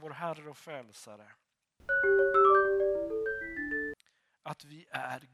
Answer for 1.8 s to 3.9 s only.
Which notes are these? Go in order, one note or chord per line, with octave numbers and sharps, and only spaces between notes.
C#5 F#6
G4
C#5
G4 E6
D6
D5 G6
G4
D5
E4
A4
C#5 G6
E4 B6
D4 A6
A4 A6